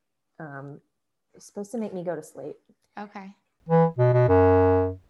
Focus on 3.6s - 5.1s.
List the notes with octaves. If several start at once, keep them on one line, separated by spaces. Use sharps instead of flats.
E3
B2
B2
F#2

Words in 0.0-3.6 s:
Um, supposed to make me go to sleep. Okay.